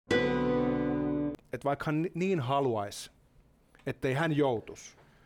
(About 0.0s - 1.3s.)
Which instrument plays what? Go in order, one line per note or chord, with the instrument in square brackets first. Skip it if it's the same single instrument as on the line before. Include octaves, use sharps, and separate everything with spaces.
[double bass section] B1 B3 C4 [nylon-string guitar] D3 [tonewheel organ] F#4 [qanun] B4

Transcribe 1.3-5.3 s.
että vaikka hän ni- niin haluaisi, ettei hän joutuisi